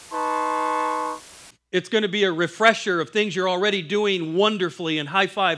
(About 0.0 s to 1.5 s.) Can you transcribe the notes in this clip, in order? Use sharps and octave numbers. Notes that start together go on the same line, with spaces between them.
D#4 B4 A5 C6 C#6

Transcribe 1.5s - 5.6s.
it's going to be a refresher of things you're already doing wonderfully and high five,